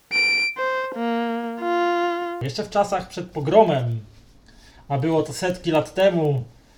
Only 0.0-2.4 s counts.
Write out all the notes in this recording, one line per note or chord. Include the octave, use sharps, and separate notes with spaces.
D7
C5
A#3
F4